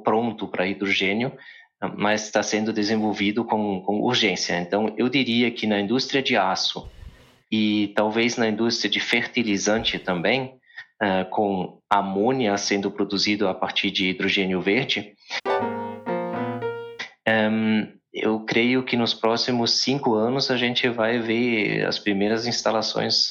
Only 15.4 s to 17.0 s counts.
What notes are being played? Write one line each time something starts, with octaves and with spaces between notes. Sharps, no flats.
G4 B4 C#5 D#5 F#5 A5
G#2 A#3
F3 A#3
A#2 B3
A#4